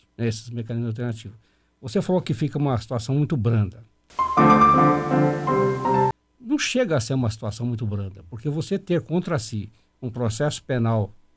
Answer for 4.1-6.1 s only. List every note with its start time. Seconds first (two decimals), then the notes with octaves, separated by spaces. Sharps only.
4.19 C6
4.37 D3 F3 A3 C4 D6
4.50 D6
4.61 D6
4.74 D3 F3 C4
5.11 D3 F3 C4
5.47 C3 G3 C4 C6
5.85 C3 G3 C4 A#5
5.94 A5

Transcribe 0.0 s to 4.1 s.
Né? Esses mecanismos alternativos. Você falou que fica uma situação muito branda.